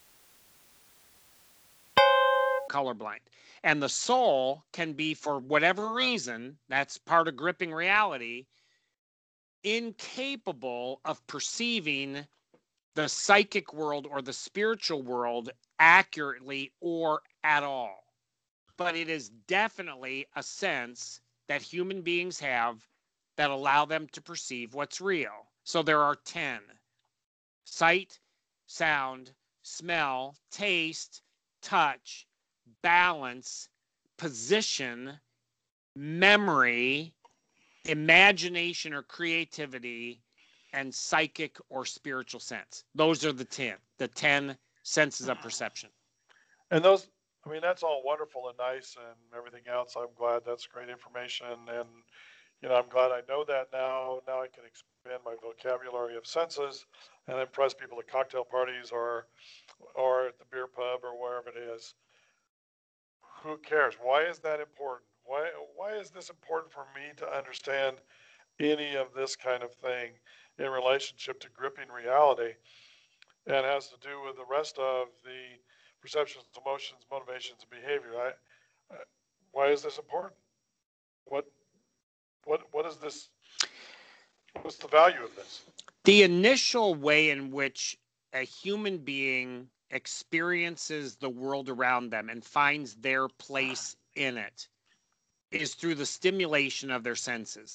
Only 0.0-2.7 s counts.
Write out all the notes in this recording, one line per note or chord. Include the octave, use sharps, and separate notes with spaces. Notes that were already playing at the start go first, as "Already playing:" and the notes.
C5 C#5 G#5 C7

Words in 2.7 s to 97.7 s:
colorblind. And the soul can be, for whatever reason, that's part of gripping reality, incapable of perceiving the psychic world or the spiritual world accurately or at all. But it is definitely a sense that human beings have that allow them to perceive what's real. So there are 10 sight, sound, smell, taste, touch, balance, position, memory, imagination or creativity, and psychic or spiritual sense. Those are the 10, the 10 senses of perception. And those, I mean, that's all wonderful and nice and everything else. I'm glad that's great information. And, you know, I'm glad I know that now. Now I can expand my vocabulary of senses and impress people at cocktail parties or, or at the beer pub or wherever it is. Who cares? Why is that important? Why, why is this important for me to understand any of this kind of thing in relationship to gripping reality? And has to do with the rest of the perceptions, emotions, motivations, and behavior. I, uh, why is this important? What, what, what is this? What's the value of this? The initial way in which a human being experiences the world around them and finds their place in it is through the stimulation of their senses,